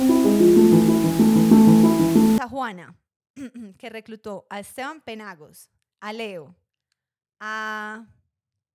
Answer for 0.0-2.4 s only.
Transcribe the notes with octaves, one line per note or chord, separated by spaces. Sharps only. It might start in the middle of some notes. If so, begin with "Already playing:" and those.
Already playing: C4
E4
G#3
F3
A3
E3
E4
E3
A3
E3
A3
E3
E4
E3
A3